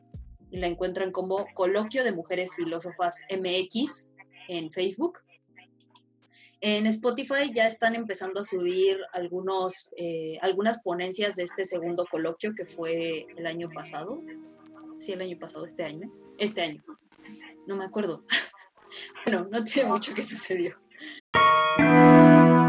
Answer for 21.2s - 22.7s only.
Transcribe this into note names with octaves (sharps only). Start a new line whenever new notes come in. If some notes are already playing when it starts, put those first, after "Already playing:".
A#4 D#5 C#6
E3 B3 D4 E5 G6